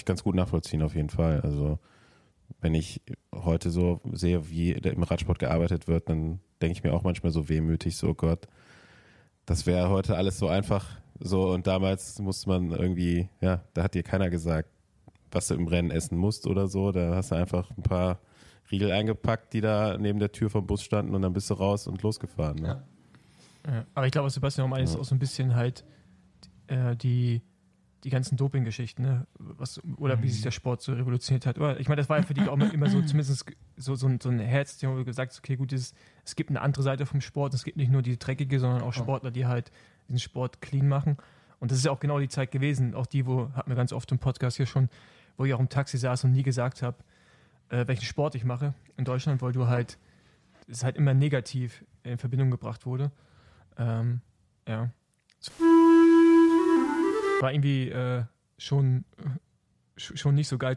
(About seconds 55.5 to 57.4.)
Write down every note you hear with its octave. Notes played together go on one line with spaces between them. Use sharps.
E4
E4
F#4
E4
C4
D4
E4
G4
A4
G4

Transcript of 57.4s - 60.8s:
war irgendwie äh, schon, schon nicht so geil